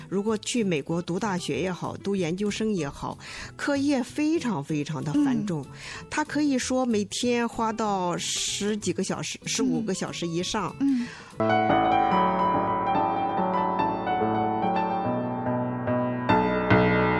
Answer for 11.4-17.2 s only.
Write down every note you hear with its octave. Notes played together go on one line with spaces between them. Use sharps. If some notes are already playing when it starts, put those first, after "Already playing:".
Already playing: A2 E5
F#5
A1 F#5
F#5
G5
F#3 B5
B5
A1
B5
G5
A1 A5
G5
G5
F#3 A5
B5
A5
A1 A5
F#5
A2
F#5
F#3 G5
A5
G5
B2
B2
B2
B1 A5
B1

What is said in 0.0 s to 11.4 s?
如果去美国读大学也好，读研究生也好，课业非常非常的繁重，她可以说每天花到十几个小时、十五个小时以上，嗯，